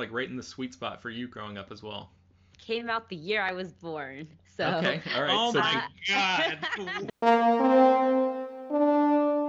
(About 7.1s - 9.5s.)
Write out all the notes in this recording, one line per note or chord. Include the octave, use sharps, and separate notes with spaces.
A#3
C4
D4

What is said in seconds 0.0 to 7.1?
like right in the sweet spot for you growing up as well? Came out the year I was born. So Okay, all right. Oh so my god.